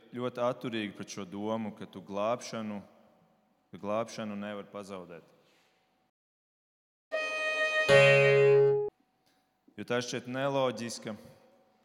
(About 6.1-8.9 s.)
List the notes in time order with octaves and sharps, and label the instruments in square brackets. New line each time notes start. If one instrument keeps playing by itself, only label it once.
[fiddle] D#5
[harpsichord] C#3 [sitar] G#3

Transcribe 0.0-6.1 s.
ļoti atturīgi pret šo domu, ka tu glābšanu, ka glābšanu nevar pazaudēt.